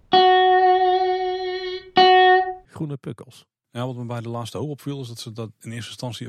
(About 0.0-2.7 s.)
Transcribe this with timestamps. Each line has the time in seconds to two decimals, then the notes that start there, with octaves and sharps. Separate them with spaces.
0.13 F#4
1.97 F#4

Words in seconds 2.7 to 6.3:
Groene pukkels. Ja, wat me bij de laatste hoop opviel is dat ze dat in eerste instantie